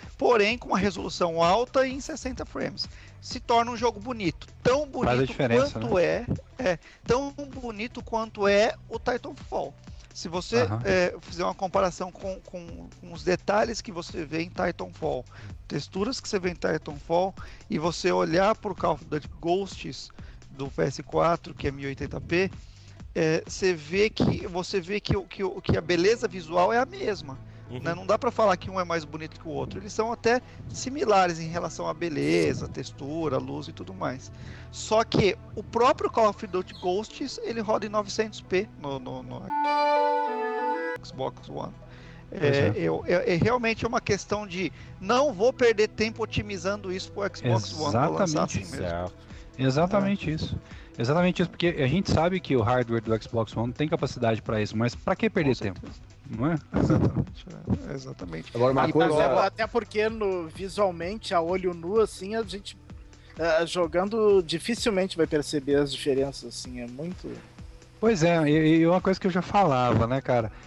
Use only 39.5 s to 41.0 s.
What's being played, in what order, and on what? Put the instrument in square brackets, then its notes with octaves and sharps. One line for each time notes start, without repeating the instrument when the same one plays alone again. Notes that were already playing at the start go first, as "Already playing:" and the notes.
Already playing: [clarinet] D4
[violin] D5
B4
[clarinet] B3 [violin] A4
[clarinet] B3
[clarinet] D4 [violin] B4
[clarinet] E4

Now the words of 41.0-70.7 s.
Xbox One. É, é. eu- é- é realmente uma questão de não vou perder tempo otimizando isso pro Xbox One. Vou lançar Exatamente. assim mesmo. Exatamente isso. Exatamente isso, porque a gente sabe que o hardware do Xbox One tem capacidade para isso, mas para que perder tempo? Não é? Exatamente. é, exatamente. Agora, uma E coisa. Até, até porque no, visualmente, a olho nu, assim, a gente ah, jogando dificilmente vai perceber as diferenças, assim, é muito. Pois é, e, e uma coisa que eu já falava, né, cara?